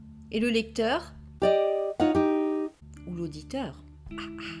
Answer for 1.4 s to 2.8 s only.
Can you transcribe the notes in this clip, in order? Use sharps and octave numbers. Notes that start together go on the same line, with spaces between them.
G4 D5 D#5
D#4 F4 C#5 F#5
D#4 G4